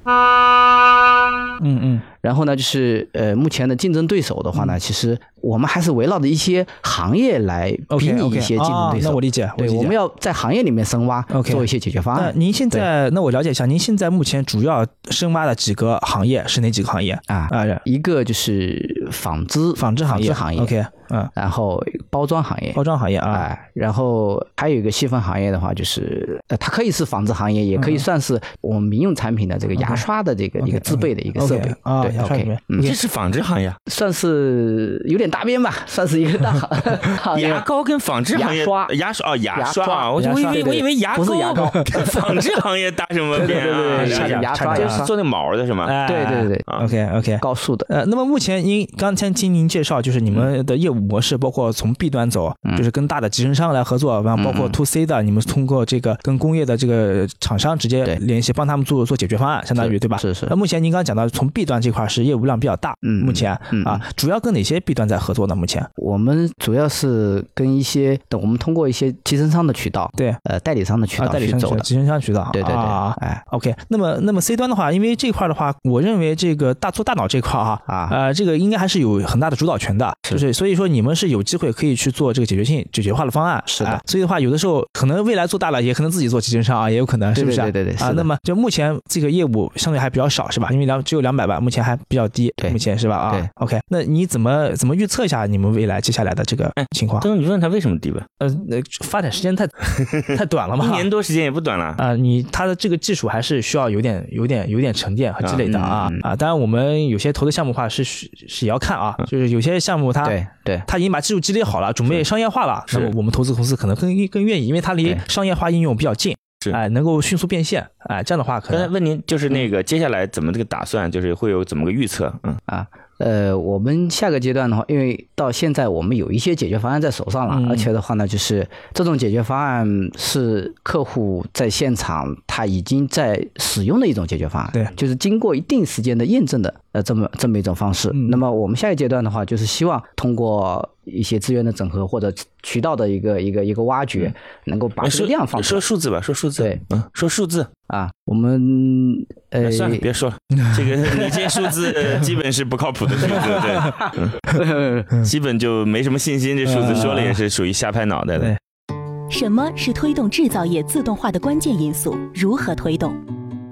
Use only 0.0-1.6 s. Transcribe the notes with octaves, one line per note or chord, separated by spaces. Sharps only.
B3